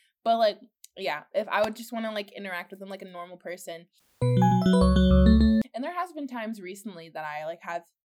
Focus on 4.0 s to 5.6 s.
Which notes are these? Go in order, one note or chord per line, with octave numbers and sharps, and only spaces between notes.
B2 B4
F#3 G#5
F#3
F#3 E5
B4
C#2 C#5
F#3
C#2
A3
A3